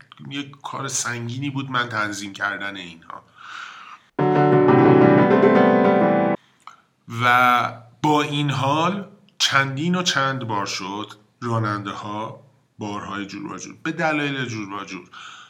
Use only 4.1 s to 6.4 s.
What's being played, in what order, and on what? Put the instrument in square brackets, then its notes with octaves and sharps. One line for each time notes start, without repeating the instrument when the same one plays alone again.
[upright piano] D3 F#3
D3 F#3
B2 D3
A2 C3
E3
D3 F#3
E3 G3
G3 B3
A3 C4
A3 C4
G3 B3
G3 B3
E3 G3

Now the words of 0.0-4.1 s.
یک کار سنگینی بود من تنظیم کردن اینها.